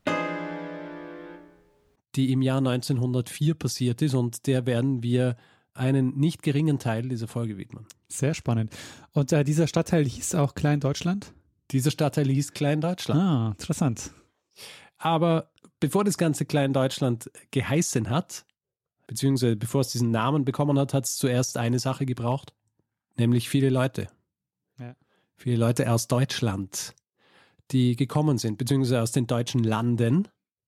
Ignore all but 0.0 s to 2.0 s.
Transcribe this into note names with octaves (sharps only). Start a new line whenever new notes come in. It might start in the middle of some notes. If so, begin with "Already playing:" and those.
E3 F3 D4 G#4 B4 C5 D#5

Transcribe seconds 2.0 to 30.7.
die im Jahr 1904 passiert ist und der werden wir einen nicht geringen Teil dieser Folge widmen. Sehr spannend. Und äh, dieser Stadtteil hieß auch Kleindeutschland? Dieser Stadtteil hieß Kleindeutschland. Ah, interessant. Aber bevor das ganze Kleindeutschland geheißen hat, beziehungsweise bevor es diesen Namen bekommen hat, hat es zuerst eine Sache gebraucht, nämlich viele Leute. Ja. Viele Leute aus Deutschland, die gekommen sind, beziehungsweise aus den deutschen Landen,